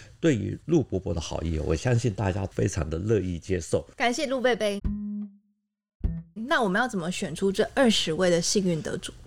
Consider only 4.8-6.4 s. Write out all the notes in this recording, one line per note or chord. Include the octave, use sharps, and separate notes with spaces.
G#3
E3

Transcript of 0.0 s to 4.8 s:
对于陆伯伯的好意，我相信大家非常的乐意接受。感谢陆贝贝。